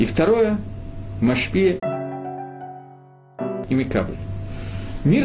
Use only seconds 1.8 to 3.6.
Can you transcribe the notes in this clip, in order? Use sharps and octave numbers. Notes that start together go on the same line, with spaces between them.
C#3 F#3 E5
G5
G5
F#5
G5
F#5
B2 G3 E5